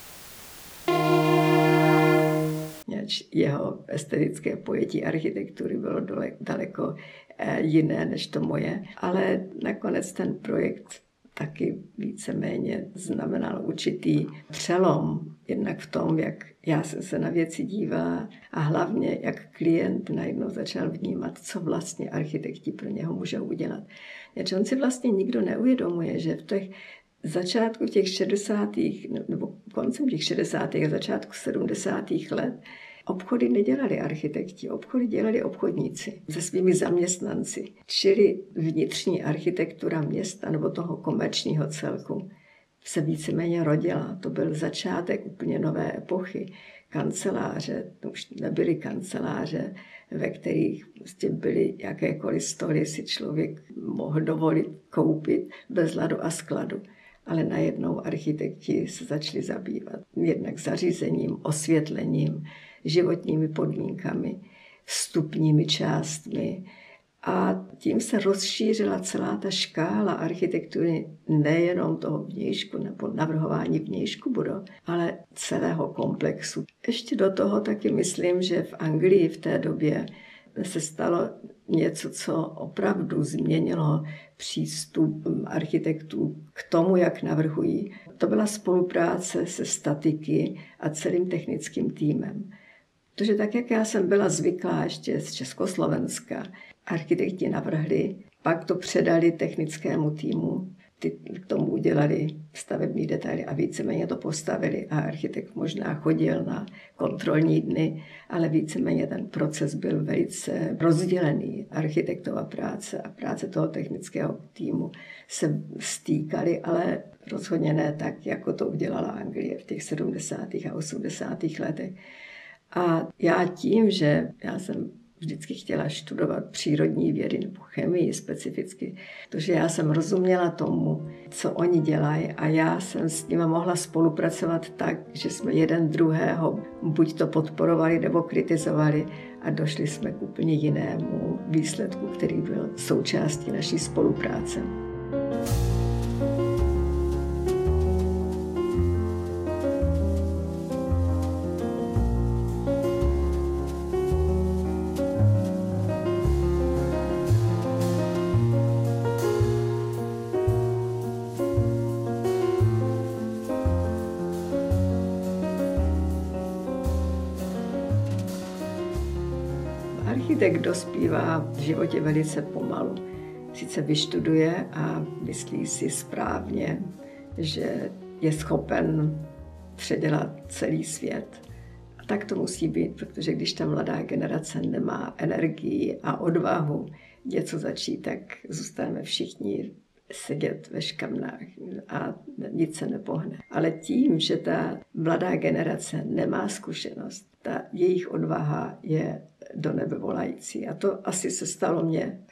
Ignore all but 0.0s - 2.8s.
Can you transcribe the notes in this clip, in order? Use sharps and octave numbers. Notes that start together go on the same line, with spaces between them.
D#3 F4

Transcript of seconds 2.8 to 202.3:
Jeho estetické pojetí architektury bylo daleko eh, jiné než to moje. Ale nakonec ten projekt taky víceméně znamenal určitý přelom, jednak v tom, jak já jsem se na věci dívala a hlavně, jak klient najednou začal vnímat, co vlastně architekti pro něho můžou udělat. Jež on si vlastně nikdo neuvědomuje, že v těch začátku těch 60. nebo koncem těch 60. a začátku 70. let Obchody nedělali architekti, obchody dělali obchodníci se svými zaměstnanci. Čili vnitřní architektura města nebo toho komerčního celku se víceméně rodila. To byl začátek úplně nové epochy. Kanceláře, to už nebyly kanceláře, ve kterých prostě byly jakékoliv stoly, si člověk mohl dovolit koupit bez ladu a skladu ale najednou architekti se začali zabývat jednak zařízením, osvětlením, životními podmínkami, vstupními částmi. A tím se rozšířila celá ta škála architektury nejenom toho vnějšku nebo navrhování vnějšku budov, ale celého komplexu. Ještě do toho taky myslím, že v Anglii v té době se stalo něco, co opravdu změnilo přístup architektů k tomu, jak navrhují. To byla spolupráce se statiky a celým technickým týmem. Protože tak, jak já jsem byla zvyklá ještě z Československa, architekti navrhli, pak to předali technickému týmu, ty k tomu udělali stavební detaily a víceméně to postavili a architekt možná chodil na kontrolní dny, ale víceméně ten proces byl velice rozdělený. Architektova práce a práce toho technického týmu se stýkaly, ale rozhodně ne tak, jako to udělala Anglie v těch 70. a 80. letech. A já tím, že já jsem vždycky chtěla studovat přírodní vědy nebo chemii specificky, protože já jsem rozuměla tomu, co oni dělají a já jsem s nimi mohla spolupracovat tak, že jsme jeden druhého buď to podporovali nebo kritizovali a došli jsme k úplně jinému výsledku, který byl součástí naší spolupráce. Architekt dospívá v životě velice pomalu. Sice vyštuduje a myslí si správně, že je schopen předělat celý svět. A tak to musí být, protože když ta mladá generace nemá energii a odvahu něco začít, tak zůstaneme všichni sedět ve škamnách a nic se nepohne. Ale tím, že ta mladá generace nemá zkušenost, ta jejich odvaha je do nebe volající. A to asi se stalo mně.